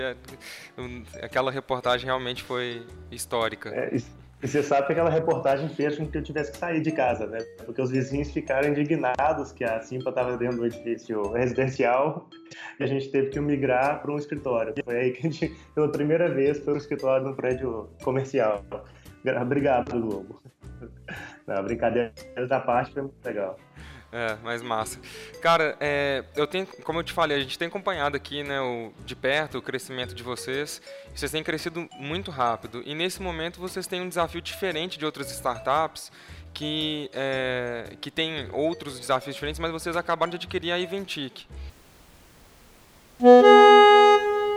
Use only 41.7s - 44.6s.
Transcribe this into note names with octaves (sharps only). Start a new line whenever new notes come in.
B3
G#4